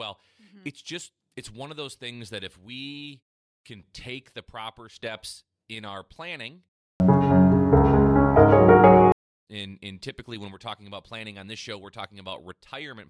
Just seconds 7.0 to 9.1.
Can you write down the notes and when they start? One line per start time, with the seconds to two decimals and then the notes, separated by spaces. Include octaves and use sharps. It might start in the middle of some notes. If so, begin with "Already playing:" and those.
Already playing: F#2
7.08 C#3 G#4
7.30 F#2
7.52 C#3
7.73 C#2
7.93 G#3
8.16 C#4
8.36 G#2 A#4 D#5
8.52 G#4 C#5
8.57 F#3
8.68 F#4 A#4
8.79 F#3 G#4 C#5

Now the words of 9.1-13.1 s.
in in typically when we're talking about planning on this show we're talking about retirement